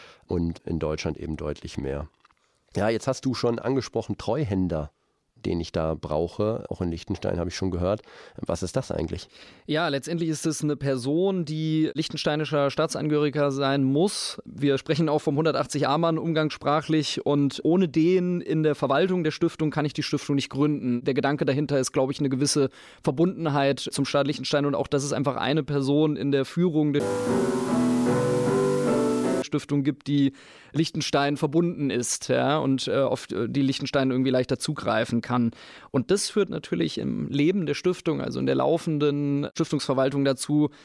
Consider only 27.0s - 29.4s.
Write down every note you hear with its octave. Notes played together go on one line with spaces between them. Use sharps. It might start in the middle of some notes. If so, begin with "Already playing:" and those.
Already playing: A1 G2 E3 B3 D4
F#1 E2 C3 F#3
E2 B2 A3 E4
E1 D2 D3 F#3 B3
G2 D3 G3 B3
B2 A3 D4 A4
C3 F#3 C4 E4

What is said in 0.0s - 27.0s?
und in Deutschland eben deutlich mehr. Ja, jetzt hast du schon angesprochen Treuhänder den ich da brauche. Auch in Liechtenstein habe ich schon gehört. Was ist das eigentlich? Ja, letztendlich ist es eine Person, die liechtensteinischer Staatsangehöriger sein muss. Wir sprechen auch vom 180a-Mann umgangssprachlich und ohne den in der Verwaltung der Stiftung kann ich die Stiftung nicht gründen. Der Gedanke dahinter ist, glaube ich, eine gewisse Verbundenheit zum Staat Liechtenstein und auch, dass es einfach eine Person in der Führung der